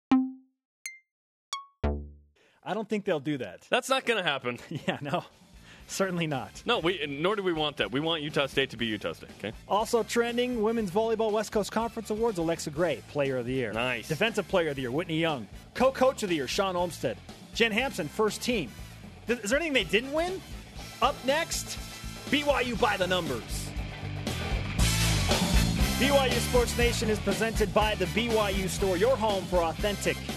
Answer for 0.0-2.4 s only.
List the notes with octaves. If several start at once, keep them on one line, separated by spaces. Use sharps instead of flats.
C4
C7
C#6
D2